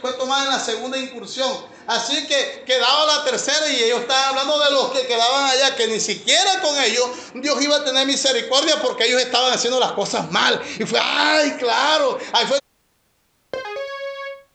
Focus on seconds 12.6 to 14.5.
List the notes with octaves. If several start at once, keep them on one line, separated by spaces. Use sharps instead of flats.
C5
G#4
C#5
C#5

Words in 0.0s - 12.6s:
fue tomado en la segunda incursión. Así que quedaba la tercera y ellos estaban hablando de los que quedaban allá, que ni siquiera con ellos Dios iba a tener misericordia porque ellos estaban haciendo las cosas mal. Y fue, ay, claro. Ahí fue